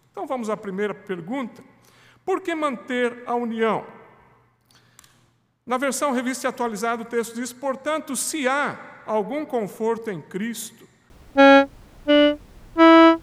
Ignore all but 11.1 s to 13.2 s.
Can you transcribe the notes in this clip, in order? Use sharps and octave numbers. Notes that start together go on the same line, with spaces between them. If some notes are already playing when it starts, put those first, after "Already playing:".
C#4
D4
E4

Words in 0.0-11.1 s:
Então vamos à primeira pergunta: por que manter a união? Na versão revista atualizada, o texto diz: portanto, se há algum conforto em Cristo,